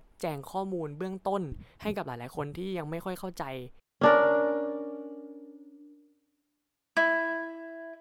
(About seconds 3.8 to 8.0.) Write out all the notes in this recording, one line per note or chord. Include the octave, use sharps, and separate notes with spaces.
C#4 D4 A#4
E4